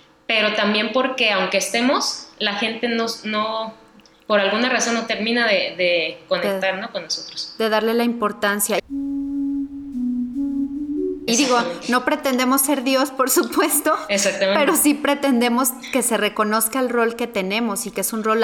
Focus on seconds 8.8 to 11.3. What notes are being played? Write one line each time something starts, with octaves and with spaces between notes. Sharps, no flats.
C#4
B3
C#4
D4
F#4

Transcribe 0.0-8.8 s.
pero también porque aunque estemos, la gente no, no por alguna razón no termina de, conectar con nosotros. De darle la importancia.